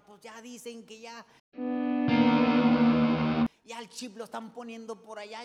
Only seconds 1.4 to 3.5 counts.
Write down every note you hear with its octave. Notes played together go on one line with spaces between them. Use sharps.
B3 D4
D#2 A#3